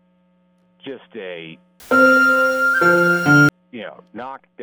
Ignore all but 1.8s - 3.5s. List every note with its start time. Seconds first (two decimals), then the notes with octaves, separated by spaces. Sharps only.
1.91 C4 F6
2.74 G6
2.81 F3 F6
3.26 D3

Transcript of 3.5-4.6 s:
you know knock